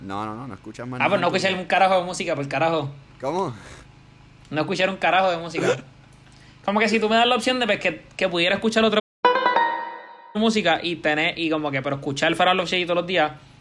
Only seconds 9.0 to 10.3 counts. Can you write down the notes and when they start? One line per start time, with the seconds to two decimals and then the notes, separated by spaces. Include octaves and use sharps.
9.25 B4
9.35 C5
9.46 B4
9.56 A#5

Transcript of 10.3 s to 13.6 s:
música y tener, y como que, pero escuchar Los Shady todos los días,